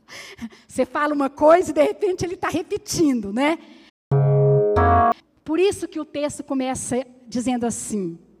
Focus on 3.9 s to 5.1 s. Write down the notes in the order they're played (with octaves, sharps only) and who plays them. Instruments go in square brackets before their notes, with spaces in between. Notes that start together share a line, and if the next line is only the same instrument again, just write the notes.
[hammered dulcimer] G#2 [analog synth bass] C#3
[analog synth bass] F2 [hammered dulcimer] A#3 E4 F#4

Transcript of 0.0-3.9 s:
Você fala uma coisa e de repente ele está repetindo, né?